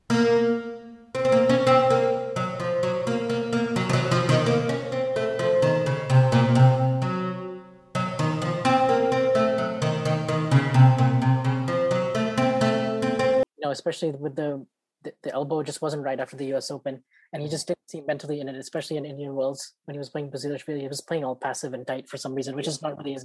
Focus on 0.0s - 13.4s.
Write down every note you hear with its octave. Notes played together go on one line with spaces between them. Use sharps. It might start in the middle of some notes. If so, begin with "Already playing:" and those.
A#3
C4
C4
A#3
C#4
C4
A#3
F#3
F3
F#3
A#3
A#3
A#3
F#3
F3
F#3
F3
D#3
A#3
C#4
C4
A3
F3
D#3
C#3
C3
A#2
C3
F#3
F#3
D#3
F3
C4
A#3
C4
A3
F#3
D#3
D#3
D#3
C#3
C3
A#2
C3
C#3
F3
F#3
A3
C4
A3
C4
C4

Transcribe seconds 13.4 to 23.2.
You know, especially with the, the the elbow just wasn't right after the U.S. Open, and he just didn't seem mentally in it, especially in Indian Wells when he was playing Basilashvili. He was playing all passive and tight for some reason, which is not really his